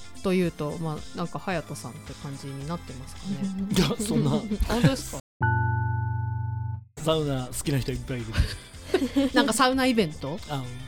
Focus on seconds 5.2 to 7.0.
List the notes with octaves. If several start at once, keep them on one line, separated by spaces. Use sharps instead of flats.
F#2 A#2 A5 F#6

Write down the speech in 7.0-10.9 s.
サウナ好きな人いっぱいいる。なんかサウナイベント？あ、